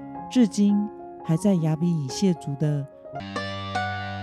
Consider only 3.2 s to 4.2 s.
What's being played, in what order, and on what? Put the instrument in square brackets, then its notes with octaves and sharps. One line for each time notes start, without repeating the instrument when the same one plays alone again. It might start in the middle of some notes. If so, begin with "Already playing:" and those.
Already playing: [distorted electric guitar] G2
[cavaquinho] D5
F#5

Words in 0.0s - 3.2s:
至今还在亚比以谢族的